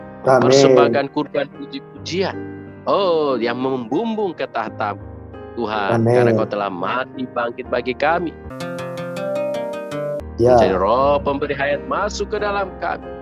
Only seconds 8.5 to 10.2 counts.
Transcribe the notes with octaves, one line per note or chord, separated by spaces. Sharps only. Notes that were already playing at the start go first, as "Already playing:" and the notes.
Already playing: C3
F3
C3
F3
G3
D#4
A#3
D#4
D3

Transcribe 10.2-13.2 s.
Ya. Menjadi roh pemberi hayat masuk ke dalam kami.